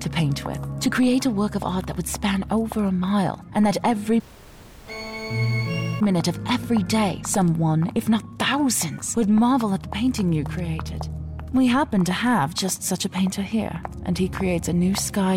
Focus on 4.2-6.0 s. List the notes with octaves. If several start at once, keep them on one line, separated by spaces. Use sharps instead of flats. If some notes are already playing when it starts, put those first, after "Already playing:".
A3 C#7
A#2
E3 C#5 F7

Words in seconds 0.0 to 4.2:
to paint with? To create a work of art that would span over a mile, and that every